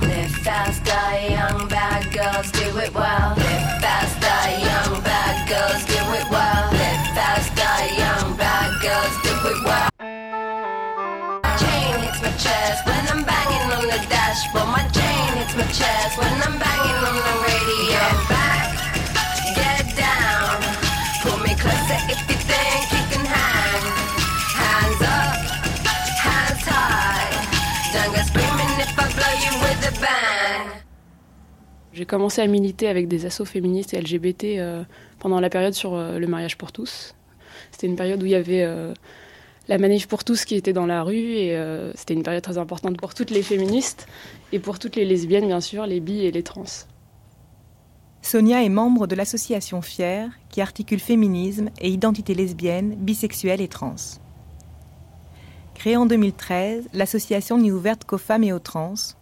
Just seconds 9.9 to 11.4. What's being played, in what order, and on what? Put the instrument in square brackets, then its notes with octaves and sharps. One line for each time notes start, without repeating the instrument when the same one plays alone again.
[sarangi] A3
[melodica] A4
[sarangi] G3
[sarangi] G3 [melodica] G4
[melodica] F4
E4
F4
G4